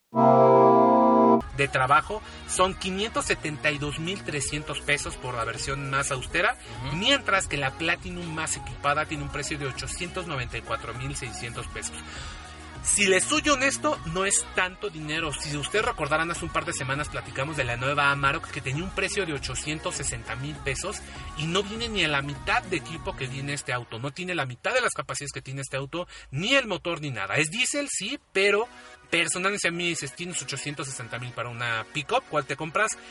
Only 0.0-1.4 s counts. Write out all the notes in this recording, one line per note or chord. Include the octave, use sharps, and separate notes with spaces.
C3 A#3 E4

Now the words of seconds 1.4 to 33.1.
de trabajo, son 572.300 pesos por la versión más austera, mientras que la Platinum más equipada tiene un precio de 894.600 pesos. Si les soy honesto, no es tanto dinero. Si ustedes recordarán, hace un par de semanas platicamos de la nueva Amarok que tenía un precio de 860 mil pesos y no viene ni a la mitad de equipo que viene este auto. No tiene la mitad de las capacidades que tiene este auto, ni el motor ni nada. Es diésel, sí, pero personalmente a mí dices, tienes 860 mil para una pickup, ¿cuál te compras?